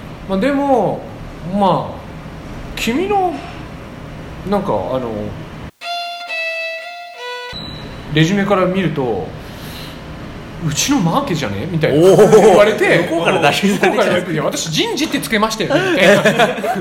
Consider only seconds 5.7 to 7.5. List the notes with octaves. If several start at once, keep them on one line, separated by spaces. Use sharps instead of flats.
F5
E5
F5
B4